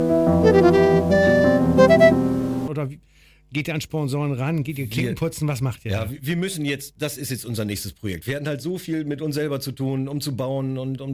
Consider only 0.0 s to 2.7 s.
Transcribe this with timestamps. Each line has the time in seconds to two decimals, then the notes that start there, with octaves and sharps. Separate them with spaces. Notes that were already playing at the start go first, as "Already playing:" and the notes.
Already playing: E3 B3
0.09 E4
0.26 F2
0.43 B3 A4
0.53 G4
0.60 E3 F4
0.72 G4
0.77 E4
0.93 F2
1.10 G3 D5
1.27 B2
1.44 C4
1.60 E2
1.77 G3 C5
1.89 E5
1.94 B2
1.99 E5
2.11 C4